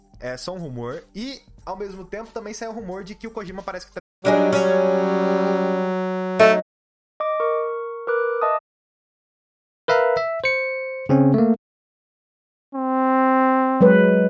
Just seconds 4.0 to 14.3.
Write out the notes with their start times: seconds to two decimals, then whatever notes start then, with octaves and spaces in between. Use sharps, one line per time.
4.25 F#3 G3 D4 D#4 G#4
4.53 C#4
6.39 A3 D#4
7.20 D#5 D6
7.40 A#4 C#6
8.07 A#4 B4 D6 F#6
8.41 D#5 E5 A5 D6 D#6
9.88 A#4 B4 E5 F5 A#5
10.17 E5
10.44 C5 C#7
11.09 C#3 C4 C#4
11.34 A3 A#3
12.75 C4
13.81 F#3 G#3 B4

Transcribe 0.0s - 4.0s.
É só um rumor. E, ao mesmo tempo, também sai o rumor de que o Kojima parece que tá